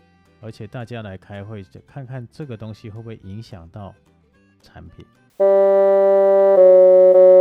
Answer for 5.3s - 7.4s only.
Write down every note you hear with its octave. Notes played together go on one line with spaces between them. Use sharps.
G3
F#3
F#3